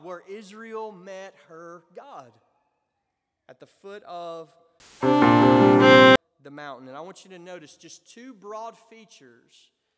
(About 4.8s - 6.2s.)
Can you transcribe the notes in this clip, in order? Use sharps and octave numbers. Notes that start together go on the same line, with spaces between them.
C3 D4
A#2
C3
G3
F3 C4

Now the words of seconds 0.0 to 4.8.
where Israel met her God at the foot of